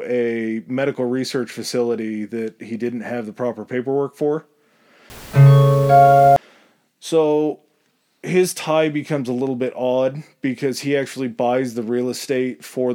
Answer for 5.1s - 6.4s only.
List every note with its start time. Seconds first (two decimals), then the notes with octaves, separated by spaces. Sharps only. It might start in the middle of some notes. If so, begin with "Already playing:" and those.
5.33 C#3 A3
5.46 C#6
5.89 C#5 F5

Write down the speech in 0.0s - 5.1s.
a medical research facility that he didn't have the proper paperwork for.